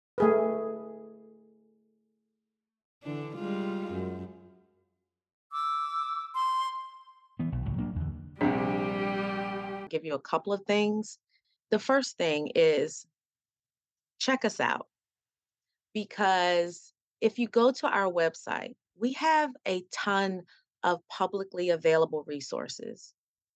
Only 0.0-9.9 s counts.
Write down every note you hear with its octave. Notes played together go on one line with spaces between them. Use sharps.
A3 G#4 B4
D3 E3 D4
G3 G#3 F4
F#2
D6 E6
C6
E3 B3
B1
C#2 A2 C3
F#3 A#3 D4
E2 D3
A#1 C3 G3 D4 G4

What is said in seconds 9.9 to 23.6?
give you a couple of things. The first thing is check us out because if you go to our website, we have a ton of publicly available resources